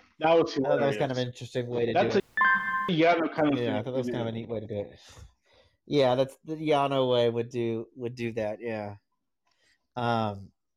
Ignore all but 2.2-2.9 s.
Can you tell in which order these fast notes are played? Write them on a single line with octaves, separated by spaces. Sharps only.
A6 C6 G6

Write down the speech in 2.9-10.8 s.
That's a Yano kind of yeah, I thought that was kind of a neat way to do it. Yeah, that's the Yano way would do would do that. Yeah. Um,